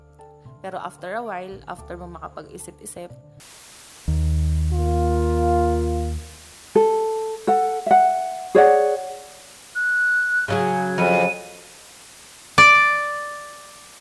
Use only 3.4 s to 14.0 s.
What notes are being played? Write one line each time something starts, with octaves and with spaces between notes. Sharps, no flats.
D#2
A#3 F4
A4
A4 F#5
E5 F#5
G#4 C#5 D5 F#5
F#6
C#3 F#3 G#4 F5
F2 D#7
D5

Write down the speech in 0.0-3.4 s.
Pero after a while, after mo makapag-isip-isip,